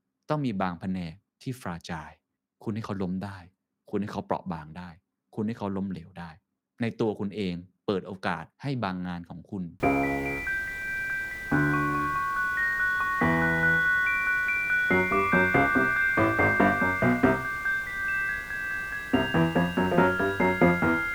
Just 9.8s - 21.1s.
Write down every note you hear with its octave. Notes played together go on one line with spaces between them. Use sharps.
C#2 C#3 D7
B6
D7
G6
B6
B6
G6
B6
D2 D3 F#6
C#6
C#6
C#6
F#6
A#6
F#6
C#6
E2 E3 B6
F#6
F#6
F#6
D7
F#6
D7
F#6
F#2 F#3 C7
G2 G3 D6
F#2 F#3 G6
C#2 C#3 C7
C2 C3 D6
G6
A1 A2 D6
G#1 G#2 C7
G1 G2 G6
F#2 G6
B1 B2 G6
C2 C3 G6
G6
G6
B6
E7
G#6
G#6
G#6
G#6
C2 C3 F7
E2 E3 G#6
F2 F3 G#6
F#2 F#3 G#6
F3
F#2 F#3 F6
G2 G3 G#6
F#2 F#3 C7
F2 F3 C7
E2 E3 F6